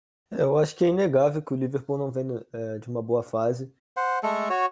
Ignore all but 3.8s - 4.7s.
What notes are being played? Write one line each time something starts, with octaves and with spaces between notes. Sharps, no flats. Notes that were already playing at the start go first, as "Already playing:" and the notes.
C5 F#5
G#3 A3 A4
F#4 C#5